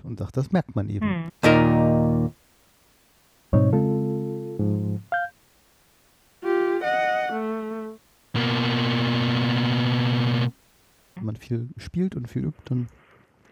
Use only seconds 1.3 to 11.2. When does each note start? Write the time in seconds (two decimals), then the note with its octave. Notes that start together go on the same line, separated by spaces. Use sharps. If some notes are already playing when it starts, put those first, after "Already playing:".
1.43 D#2 A#2 D#4 A#4
3.53 G#2 B2 G3 C4 D#4 C#5
3.73 C#3 G#3 C4 F4 A4
4.59 G#2 F3
5.12 F5 G6
6.44 F4 G4
6.84 D#5 F#5
7.33 A3
8.36 B2 A#3